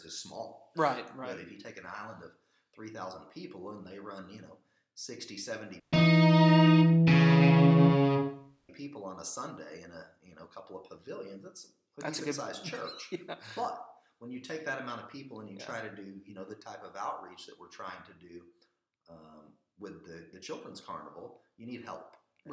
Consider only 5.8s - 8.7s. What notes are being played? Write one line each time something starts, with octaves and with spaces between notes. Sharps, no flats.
E3 D#4
C#3